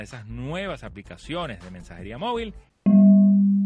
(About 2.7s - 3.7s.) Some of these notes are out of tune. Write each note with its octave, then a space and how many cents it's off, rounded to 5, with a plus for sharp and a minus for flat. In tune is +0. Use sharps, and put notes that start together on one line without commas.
G3 +20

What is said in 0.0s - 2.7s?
esas nuevas aplicaciones de mensajería móvil